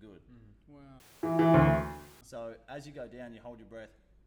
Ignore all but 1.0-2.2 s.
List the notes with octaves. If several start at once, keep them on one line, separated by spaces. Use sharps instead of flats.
E3
E3
D2